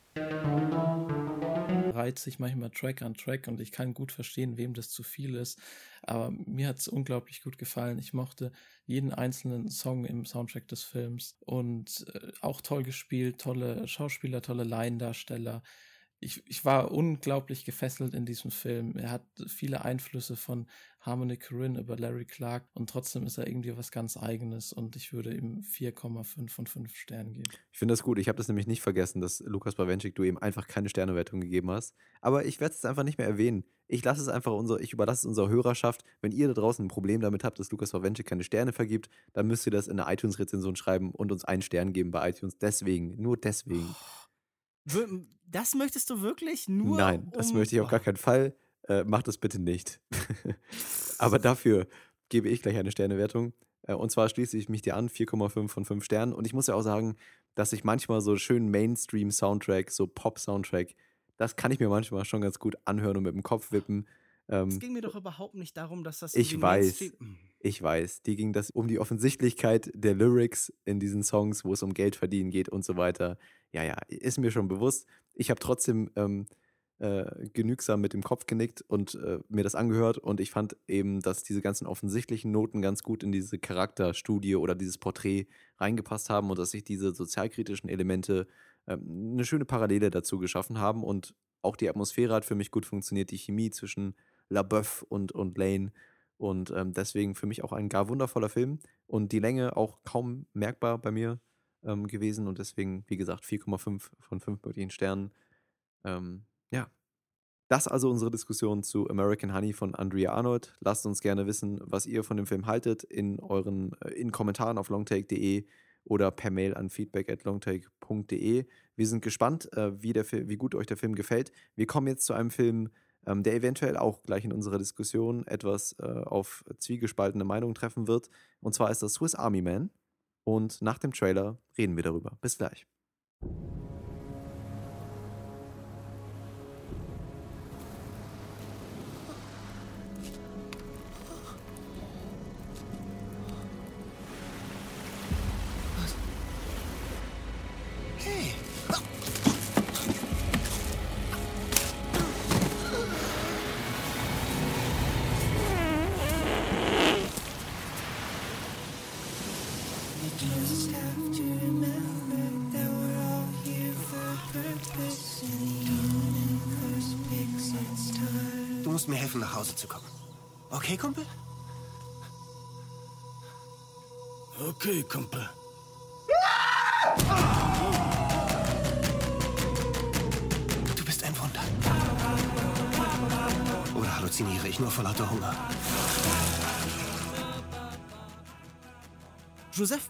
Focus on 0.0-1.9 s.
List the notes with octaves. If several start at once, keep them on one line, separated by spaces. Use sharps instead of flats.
D#3
D#3
D3
D#3
E3
D3
D#3
E3
F3
F#3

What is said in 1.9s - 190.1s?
reizt sich manchmal Track an Track und ich kann gut verstehen, wem das zu viel ist. Aber mir hat es unglaublich gut gefallen. Ich mochte jeden einzelnen Song im Soundtrack des Films und äh, auch toll gespielt, tolle Schauspieler, tolle Laiendarsteller ich, ich war unglaublich gefesselt in diesem Film. Er hat viele Einflüsse von Harmony Korine über Larry Clark und trotzdem ist er irgendwie was ganz Eigenes und ich würde ihm 4,5 von 5 Sternen geben. Ich finde das gut. Ich habe das nämlich nicht vergessen, dass Lukas Bawenschik du ihm einfach keine Sternewertung gegeben hast. Aber ich werde es einfach nicht mehr erwähnen. Ich lasse es einfach unser, ich überlasse es unserer Hörerschaft. Wenn ihr da draußen ein Problem damit habt, dass Lukas Bawenschik keine Sterne vergibt, dann müsst ihr das in der iTunes-Rezension schreiben und uns einen Stern geben bei iTunes. Deswegen, nur deswegen. Oh. Das möchtest du wirklich nur? Nein, das um möchte ich auf gar keinen Fall. Äh, mach das bitte nicht. Aber dafür gebe ich gleich eine Sternewertung. Äh, und zwar schließe ich mich dir an, 4,5 von 5 Sternen. Und ich muss ja auch sagen, dass ich manchmal so schönen Mainstream-Soundtrack, so Pop-Soundtrack, das kann ich mir manchmal schon ganz gut anhören und mit dem Kopf wippen. Ähm, es ging mir doch überhaupt nicht darum, dass das. Ich weiß. Hm. Ich weiß. Die ging das um die Offensichtlichkeit der Lyrics in diesen Songs, wo es um Geld verdienen geht und so weiter. Ja, ja, ist mir schon bewusst. Ich habe trotzdem ähm, äh, genügsam mit dem Kopf genickt und äh, mir das angehört und ich fand eben, dass diese ganzen offensichtlichen Noten ganz gut in diese Charakterstudie oder dieses Porträt reingepasst haben und dass sich diese sozialkritischen Elemente äh, eine schöne Parallele dazu geschaffen haben und auch die Atmosphäre hat für mich gut funktioniert, die Chemie zwischen LaBeouf und, und Lane. Und ähm, deswegen für mich auch ein gar wundervoller Film und die Länge auch kaum merkbar bei mir ähm, gewesen und deswegen, wie gesagt, 4,5 von 5 möglichen Sternen. Ähm, ja. Das also unsere Diskussion zu American Honey von Andrea Arnold. Lasst uns gerne wissen, was ihr von dem Film haltet in euren äh, in Kommentaren auf longtake.de oder per Mail an feedback at longtake.de. Wir sind gespannt, äh, wie, der wie gut euch der Film gefällt. Wir kommen jetzt zu einem Film, ähm, der eventuell auch gleich in unserer Diskussion etwas äh, auf zwiegespaltene Meinungen treffen wird. Und zwar ist das Swiss Army Man. Und nach dem Trailer reden wir darüber. Bis gleich. Hause zu kommen. Okay, Kumpel? Okay, Kumpel. Du bist ein Wunder. Oder halluziniere ich nur vor lauter Hunger? Joseph